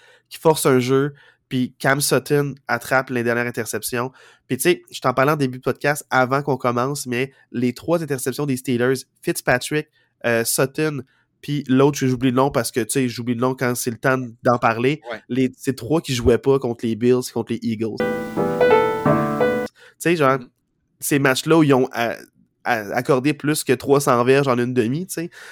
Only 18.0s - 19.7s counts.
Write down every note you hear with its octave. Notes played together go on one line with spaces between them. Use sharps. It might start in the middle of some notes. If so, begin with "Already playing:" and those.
Already playing: E3 A3 G4 B4
E3 G3 B3
B4
A4
D3 A3 E4
B4